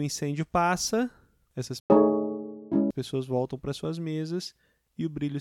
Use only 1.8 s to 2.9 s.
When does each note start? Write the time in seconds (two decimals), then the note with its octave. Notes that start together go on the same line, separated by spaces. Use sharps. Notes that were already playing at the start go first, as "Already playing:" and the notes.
1.90 A3 D#4 G#4 C#5
2.72 G#3 C#4 E4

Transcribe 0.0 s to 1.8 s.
o incêndio passa, essas